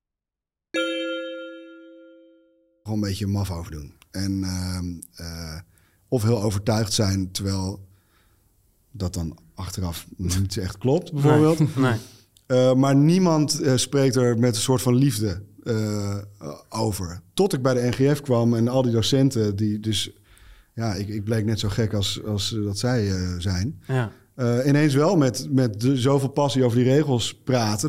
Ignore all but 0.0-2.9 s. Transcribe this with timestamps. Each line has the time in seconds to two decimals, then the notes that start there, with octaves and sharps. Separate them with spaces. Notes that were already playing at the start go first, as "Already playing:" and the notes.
0.74 E4 C5 F6 G7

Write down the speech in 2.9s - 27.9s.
wel een beetje maf over doen. En ehm, eh, of heel overtuigd zijn, terwijl dat dan achteraf niet echt klopt, bijvoorbeeld. Nee. nee. Eh, maar niemand spreekt er met een soort van liefde over. Tot ik bij de NGF kwam en al die docenten, die dus... Ja, ik, ik bleek net zo gek als, als dat zij eh, zijn. Ja. Eh, ineens wel met, met de, zoveel passie over die regels praten...